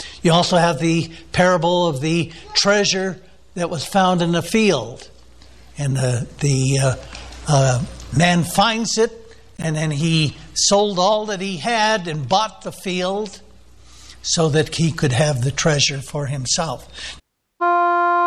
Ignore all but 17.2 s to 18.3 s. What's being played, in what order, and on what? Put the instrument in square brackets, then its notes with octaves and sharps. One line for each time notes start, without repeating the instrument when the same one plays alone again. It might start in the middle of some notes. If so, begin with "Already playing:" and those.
[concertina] F4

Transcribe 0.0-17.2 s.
You also have the parable of the treasure that was found in the field. And the, the uh, uh, man finds it, and then he sold all that he had and bought the field so that he could have the treasure for himself.